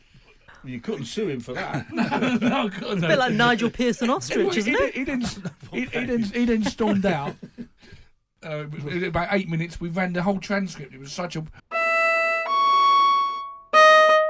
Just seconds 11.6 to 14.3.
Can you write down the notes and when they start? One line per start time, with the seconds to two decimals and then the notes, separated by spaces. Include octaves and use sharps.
11.73 E5
12.48 C#6
13.74 D#5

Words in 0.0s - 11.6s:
You couldn't sue him for that. no, no, God, no. A bit like Nigel Pearson ostrich, he, isn't he, it? he then, he, he then, he then stormed out. Uh, it was about eight minutes, we ran the whole transcript. It was such a